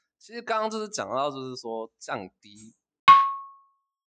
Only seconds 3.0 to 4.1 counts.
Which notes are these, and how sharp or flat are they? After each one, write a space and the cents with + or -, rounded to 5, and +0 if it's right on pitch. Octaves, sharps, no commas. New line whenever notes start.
C#6 -15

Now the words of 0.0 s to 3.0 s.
其实刚刚就是讲到，就是说降低